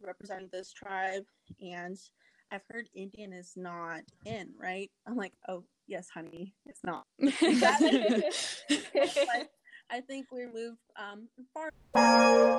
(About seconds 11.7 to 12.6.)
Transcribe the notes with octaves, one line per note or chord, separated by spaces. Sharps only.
A#3 C5 D5 G#5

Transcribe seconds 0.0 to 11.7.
representing this tribe and i've heard indian is not in right? I'm like oh yes honey it's not. I think we moved um far